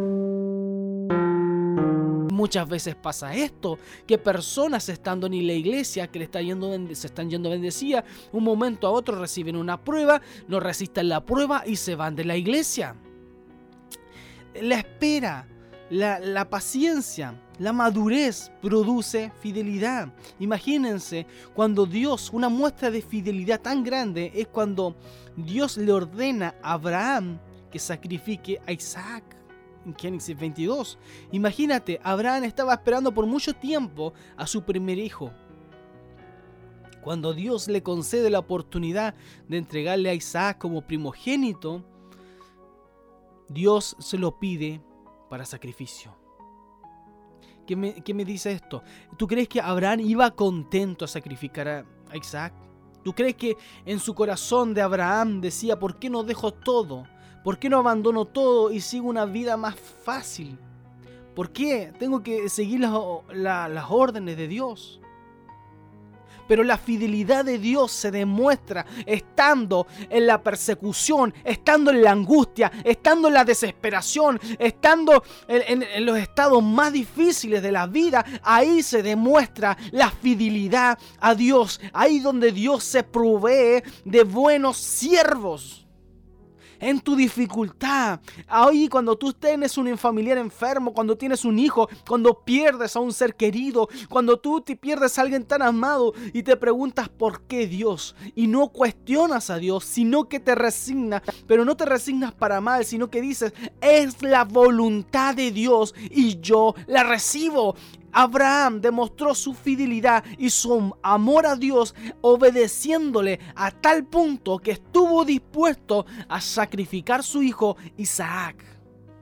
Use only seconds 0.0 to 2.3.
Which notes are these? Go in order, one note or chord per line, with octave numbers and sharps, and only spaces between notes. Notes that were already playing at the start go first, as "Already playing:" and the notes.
Already playing: G3
F3
D#3